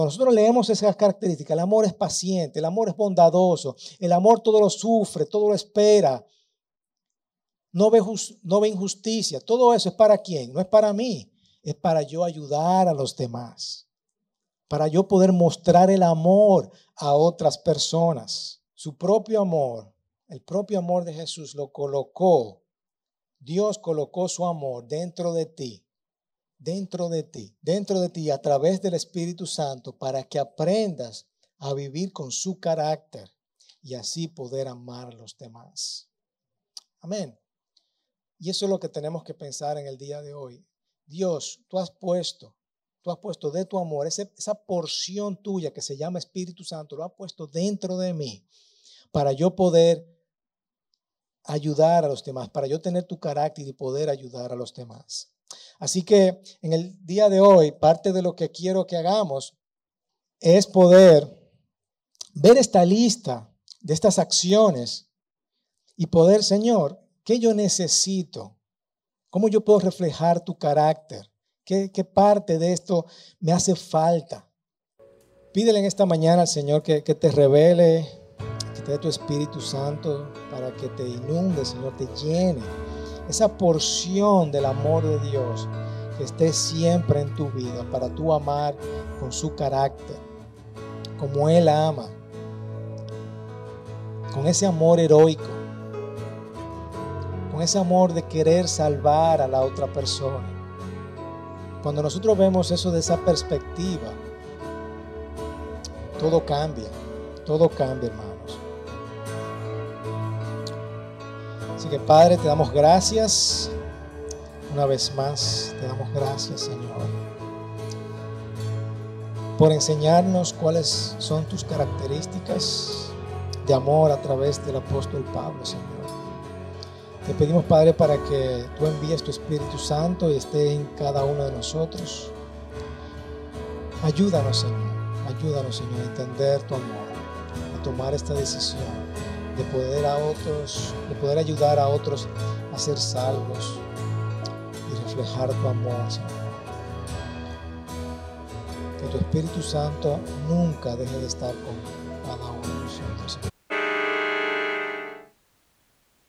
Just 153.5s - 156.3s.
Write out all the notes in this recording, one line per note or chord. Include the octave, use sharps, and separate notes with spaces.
D3 G3 A3 D4 D#4 G#4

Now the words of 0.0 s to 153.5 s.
nosotros leemos esas características, el amor es paciente, el amor es bondadoso, el amor todo lo sufre, todo lo espera, no ve injusticia, todo eso es para quién, no es para mí, es para yo ayudar a los demás para yo poder mostrar el amor a otras personas. Su propio amor, el propio amor de Jesús lo colocó. Dios colocó su amor dentro de ti, dentro de ti, dentro de ti a través del Espíritu Santo para que aprendas a vivir con su carácter y así poder amar a los demás. Amén. Y eso es lo que tenemos que pensar en el día de hoy. Dios, tú has puesto tú has puesto de tu amor, esa porción tuya que se llama Espíritu Santo, lo has puesto dentro de mí para yo poder ayudar a los demás, para yo tener tu carácter y poder ayudar a los demás. Así que en el día de hoy, parte de lo que quiero que hagamos es poder ver esta lista de estas acciones y poder, Señor, ¿qué yo necesito? ¿Cómo yo puedo reflejar tu carácter? ¿Qué, parte de esto me hace falta? Pídele en esta mañana al Señor que, que te revele, dé tu Espíritu Santo para que te inunde, Señor, te llene. Esa porción del amor de Dios que esté siempre en tu vida para tú amar con su carácter, como Él ama, con ese amor heroico, con ese amor de querer salvar a la otra persona cuando nosotros vemos eso de esa perspectiva, todo cambia, todo cambia, hermanos. Que Padre, te damos gracias Una vez más, te damos gracias, Señor, por enseñarnos cuáles son tus características de amor a través del apóstol Pablo, Señor. Te pedimos, Padre, para que tú envíes tu Espíritu Santo y esté en cada uno de nosotros. Ayúdanos, Señor. Ayúdanos, Señor, a entender tu amor, a tomar esta decisión de poder a otros, de poder ayudar a otros a ser salvos y reflejar tu amor, Señor. Que tu Espíritu Santo nunca deje de estar con cada uno de nosotros. En